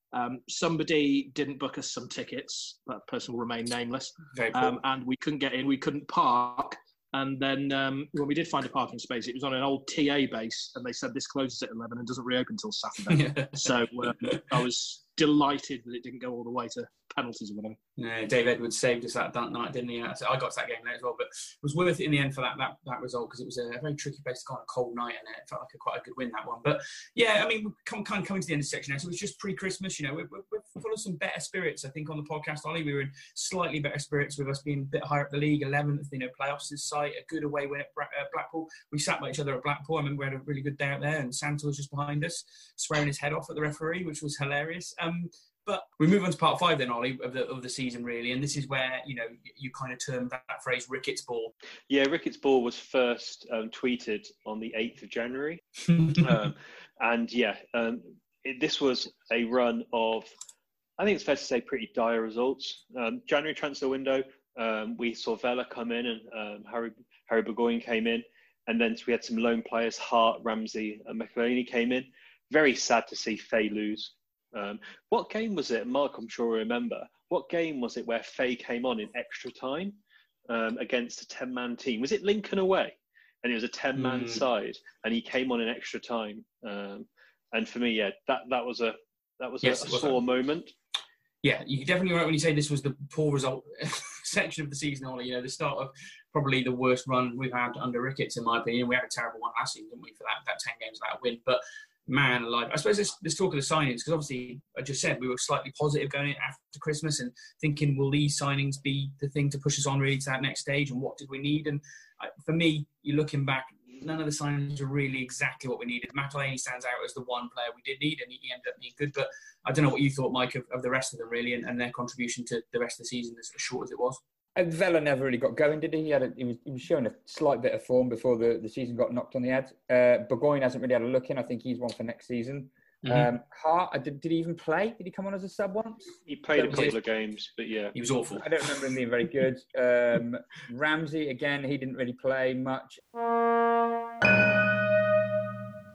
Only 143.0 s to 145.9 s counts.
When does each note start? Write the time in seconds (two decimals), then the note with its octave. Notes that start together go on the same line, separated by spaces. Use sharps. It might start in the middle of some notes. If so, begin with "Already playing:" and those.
143.16 A#3
144.22 A#2 G3 G#3 D#5 F#6 D#7